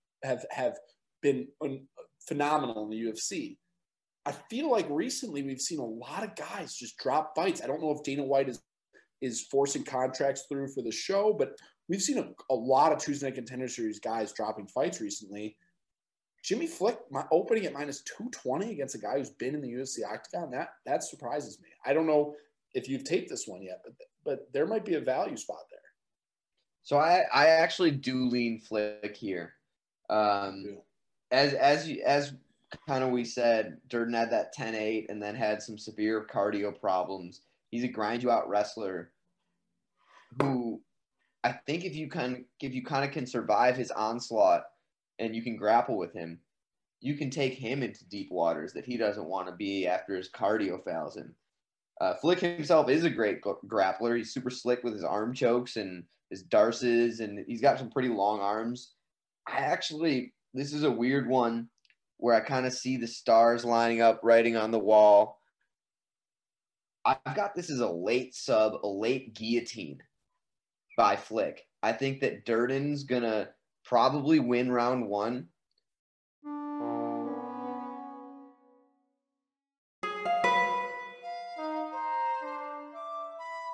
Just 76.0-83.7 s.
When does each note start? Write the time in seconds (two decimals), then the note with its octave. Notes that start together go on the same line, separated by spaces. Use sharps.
76.45 D4
76.80 A#2
77.26 B3 C#4
80.03 G#4
80.25 F5
80.44 B4
81.23 F5
81.58 D#4
81.92 C5 A#5
82.43 D4
82.94 E5 D6
83.39 B5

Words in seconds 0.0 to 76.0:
have have been phenomenal in the UFC. I feel like recently we've seen a lot of guys just drop fights. I don't know if Dana White is is forcing contracts through for the show, but we've seen a, a lot of Tuesday Night Contender Series guys dropping fights recently. Jimmy Flick my opening at minus 220 against a guy who's been in the UFC octagon, that that surprises me. I don't know if you've taped this one yet, but but there might be a value spot there. So I I actually do lean Flick here. Um, as as you, as kind of we said, Durden had that 10-8 and then had some severe cardio problems. He's a grind you out wrestler who I think if you can if you kind of can survive his onslaught and you can grapple with him, you can take him into deep waters that he doesn't want to be after his cardio fails him. Uh, Flick himself is a great grappler. He's super slick with his arm chokes and his darces, and he's got some pretty long arms. I actually, this is a weird one where I kind of see the stars lining up, writing on the wall. I've got this as a late sub, a late guillotine by Flick. I think that Durden's gonna probably win round one.